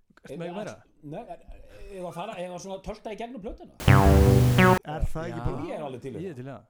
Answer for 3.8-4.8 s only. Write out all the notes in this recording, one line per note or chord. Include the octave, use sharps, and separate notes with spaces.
G2 C3
D2
B2
F#3